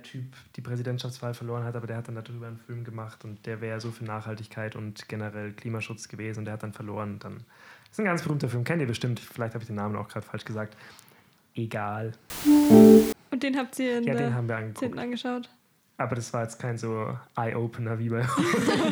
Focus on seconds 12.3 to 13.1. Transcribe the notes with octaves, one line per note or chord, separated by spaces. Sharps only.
D4
A3 G4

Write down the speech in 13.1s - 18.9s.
Und den habt ihr in ja, den haben wir angeguckt. angeschaut? Aber das war jetzt kein so Eye-Opener wie bei uns.